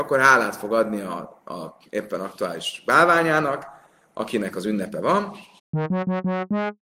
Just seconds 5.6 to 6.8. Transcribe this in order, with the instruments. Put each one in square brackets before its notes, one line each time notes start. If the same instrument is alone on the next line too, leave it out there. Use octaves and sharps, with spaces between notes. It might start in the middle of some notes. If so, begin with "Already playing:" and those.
[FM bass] D#3
F#3
F#3
F#3
G#3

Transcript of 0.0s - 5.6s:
akkor hálát fog adni a, a éppen aktuális bálványának, akinek az ünnepe van,